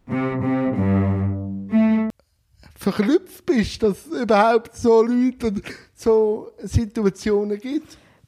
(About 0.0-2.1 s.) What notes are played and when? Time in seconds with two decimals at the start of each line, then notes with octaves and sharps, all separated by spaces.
0.10 C3
0.44 C3
0.76 G2
1.71 A3